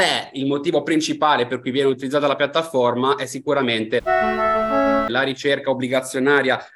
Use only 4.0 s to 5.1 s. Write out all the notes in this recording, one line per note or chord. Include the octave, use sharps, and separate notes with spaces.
F#4 E5
A3
A4
A3
C#4
A3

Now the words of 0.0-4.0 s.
è il motivo principale per cui viene utilizzata la piattaforma? È sicuramente